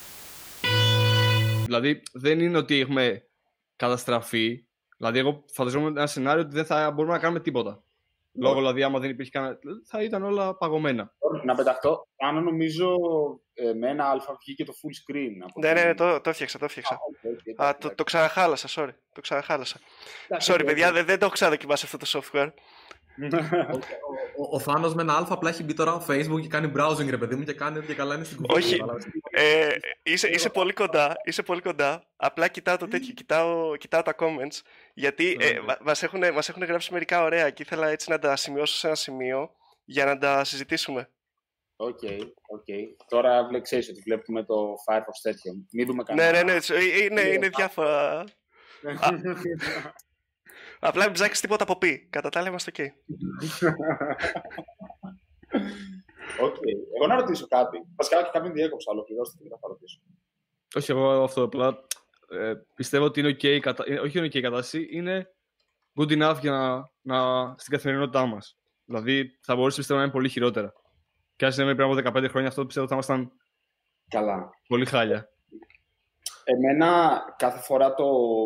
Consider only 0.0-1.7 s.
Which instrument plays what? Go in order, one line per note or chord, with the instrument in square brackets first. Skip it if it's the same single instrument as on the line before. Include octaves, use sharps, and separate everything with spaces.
[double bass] A2 [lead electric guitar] B4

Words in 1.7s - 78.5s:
Δηλαδή, δεν είναι ότι έχουμε καταστραφεί. Δηλαδή, εγώ φανταζόμουν ένα σενάριο ότι δεν θα μπορούμε να κάνουμε τίποτα. Λόγω δηλαδή, άμα δεν υπήρχε κανένα. θα ήταν όλα παγωμένα. Να πεταχτώ. Πάνω νομίζω ε, με ένα αλφα και το full screen. Από ναι, ναι, ναι, το, το έφτιαξα. Το, έφτιαξα. okay, Α, το, το ξαναχάλασα, sorry. Το ξαναχάλασα. sorry, παιδιά, δεν, δεν το έχω ξαναδοκιμάσει αυτό το software ο, ο, ο Θάνος με ένα αλφα απλά έχει μπει τώρα Facebook και κάνει browsing ρε παιδί μου και κάνει ότι καλά είναι στην κουβέντα. Όχι, ε, είσαι, είσαι, πολύ κοντά, είσαι πολύ κοντά. Απλά κοιτάω το τέτοιο, κοιτάω, κοιτάω τα comments γιατί ε, μας, έχουν, μας έχουν γράψει μερικά ωραία και ήθελα έτσι να τα σημειώσω σε ένα σημείο για να τα συζητήσουμε. OK, okay, okay. Τώρα ξέρεις ότι βλέπουμε το Firefox τέτοιο. Μην δούμε κανένα. Ναι, ναι, ναι, είναι, είναι διάφορα. Απλά μην ψάξεις τίποτα από πει. Κατά τα άλλα είμαστε ok. Οκ. Εγώ να ρωτήσω κάτι. Βασικά και κάποιον διέκοψα, ολοκληρώστε και θα ρωτήσω. Όχι, εγώ αυτό απλά ε, πιστεύω ότι είναι ok, κατα... Ε, όχι είναι ok η κατάσταση, είναι good enough για να, να... στην καθημερινότητά μας. Δηλαδή θα μπορούσε πιστεύω να είναι πολύ χειρότερα. Και αν συνέβη πριν από 15 χρόνια αυτό πιστεύω ότι θα ήμασταν Καλά. πολύ χάλια. Εμένα κάθε φορά το